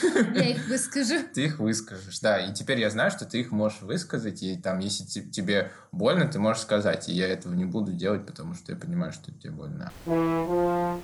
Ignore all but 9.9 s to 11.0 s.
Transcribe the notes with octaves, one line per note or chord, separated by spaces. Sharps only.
E3
F3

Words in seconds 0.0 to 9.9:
Я их выскажу. Ты их выскажешь, да. И теперь я знаю, что ты их можешь высказать, и там, если тебе больно, ты можешь сказать, и я этого не буду делать, потому что я понимаю, что тебе больно.